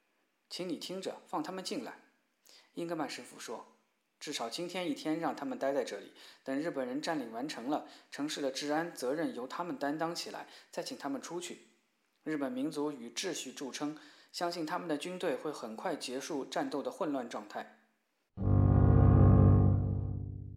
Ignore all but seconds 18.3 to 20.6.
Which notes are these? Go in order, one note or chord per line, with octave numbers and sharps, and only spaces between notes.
G1 C2